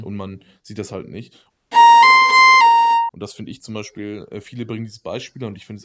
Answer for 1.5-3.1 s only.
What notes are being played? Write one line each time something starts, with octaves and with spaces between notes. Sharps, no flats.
A#5
C6
C6
A#5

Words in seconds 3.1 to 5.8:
Und das finde ich zum Beispiel, äh, viele bringen dieses Beispiel und ich finde es